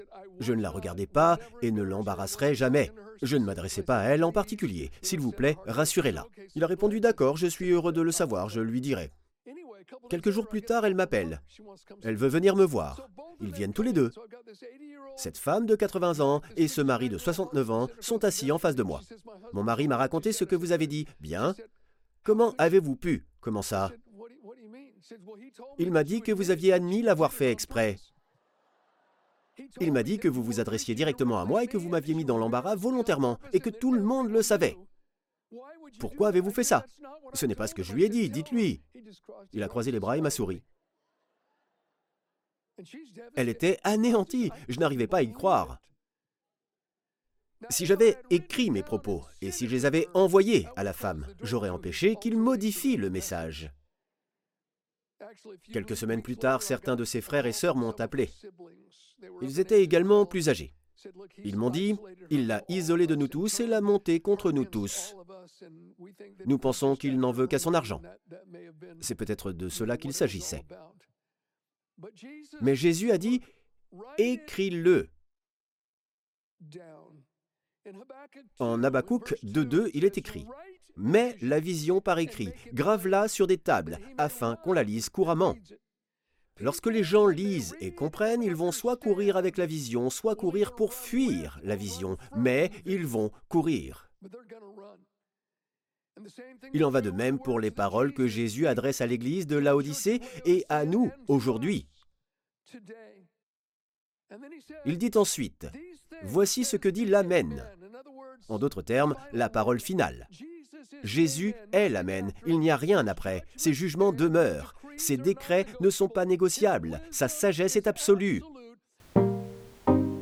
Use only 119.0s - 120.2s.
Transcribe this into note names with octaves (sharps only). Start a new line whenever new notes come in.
A#2 G3 A#3
G2 D3 G3 C4 D#4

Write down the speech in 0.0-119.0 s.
Je ne la regardais pas et ne l'embarrasserai jamais. Je ne m'adressais pas à elle en particulier. S'il vous plaît, rassurez-la. Il a répondu D'accord, je suis heureux de le savoir, je lui dirai. Quelques jours plus tard, elle m'appelle. Elle veut venir me voir. Ils viennent tous les deux. Cette femme de 80 ans et ce mari de 69 ans sont assis en face de moi. Mon mari m'a raconté ce que vous avez dit. Bien. Comment avez-vous pu? Comment ça? Il m'a dit que vous aviez admis l'avoir fait exprès. Il m'a dit que vous vous adressiez directement à moi et que vous m'aviez mis dans l'embarras volontairement et que tout le monde le savait. Pourquoi avez-vous fait ça? Ce n'est pas ce que je lui ai dit, dites-lui. Il a croisé les bras et m'a souri. Elle était anéantie, je n'arrivais pas à y croire. Si j'avais écrit mes propos et si je les avais envoyés à la femme, j'aurais empêché qu'il modifie le message. Quelques semaines plus tard, certains de ses frères et sœurs m'ont appelé. Ils étaient également plus âgés. Ils m'ont dit, il l'a isolé de nous tous et l'a monté contre nous tous. Nous pensons qu'il n'en veut qu'à son argent. C'est peut-être de cela qu'il s'agissait. Mais Jésus a dit, écris-le. En Habakkuk 2.2, il est écrit Mets la vision par écrit, grave-la sur des tables, afin qu'on la lise couramment. Lorsque les gens lisent et comprennent, ils vont soit courir avec la vision, soit courir pour fuir la vision, mais ils vont courir. Il en va de même pour les paroles que Jésus adresse à l'Église de Laodicée et à nous aujourd'hui. Il dit ensuite, Voici ce que dit l'Amen. En d'autres termes, la parole finale. Jésus est l'Amen. Il n'y a rien après. Ses jugements demeurent. Ses décrets ne sont pas négociables. Sa sagesse est absolue.